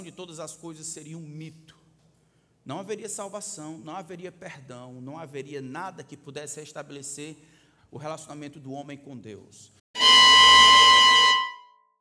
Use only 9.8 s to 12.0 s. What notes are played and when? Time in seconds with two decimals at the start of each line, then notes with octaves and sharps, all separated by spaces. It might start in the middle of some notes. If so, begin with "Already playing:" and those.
9.99 B5 C6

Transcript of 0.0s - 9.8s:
de todas as coisas seria um mito. Não haveria salvação, não haveria perdão, não haveria nada que pudesse restabelecer o relacionamento do homem com Deus.